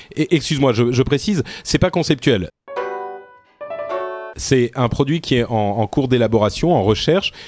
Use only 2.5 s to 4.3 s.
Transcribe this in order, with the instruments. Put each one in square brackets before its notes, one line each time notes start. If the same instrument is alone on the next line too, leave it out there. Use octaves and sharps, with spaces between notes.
[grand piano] C#5
[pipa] B2 G3 B3 F#4 [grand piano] B4
[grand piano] D5
E5
D5
[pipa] A3 D4 F#4 C#5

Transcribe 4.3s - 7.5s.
C'est un produit qui est en, en cours d'élaboration, en recherche,